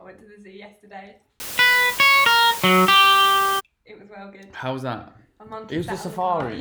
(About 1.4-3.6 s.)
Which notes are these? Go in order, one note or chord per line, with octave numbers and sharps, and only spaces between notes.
B4
C#5
A#4
F#3
G4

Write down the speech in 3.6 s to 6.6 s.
It was well good. How was that? A monkey It was the safari.